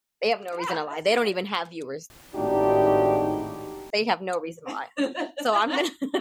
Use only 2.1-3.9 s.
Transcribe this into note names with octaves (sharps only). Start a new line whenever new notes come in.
G#1 A2 D4 D#4 F#4 G4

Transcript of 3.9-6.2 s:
They have no reason to lie. So I'm gonna